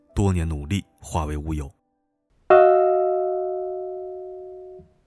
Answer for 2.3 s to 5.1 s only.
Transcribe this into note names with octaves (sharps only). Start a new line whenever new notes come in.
F#4 D#5 F5 E6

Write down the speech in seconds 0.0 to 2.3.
多年努力化为乌有。